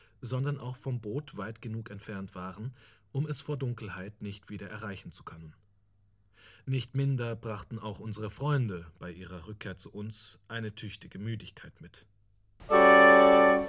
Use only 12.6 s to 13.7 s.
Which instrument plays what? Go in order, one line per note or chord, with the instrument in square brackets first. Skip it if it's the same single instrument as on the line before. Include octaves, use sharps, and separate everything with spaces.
[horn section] G3 C#4 F#4 A4 D5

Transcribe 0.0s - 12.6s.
sondern auch vom Boot weit genug entfernt waren, um es vor Dunkelheit nicht wieder erreichen zu können. Nicht minder brachten auch unsere Freunde bei ihrer Rückkehr zu uns eine tüchtige Müdigkeit mit.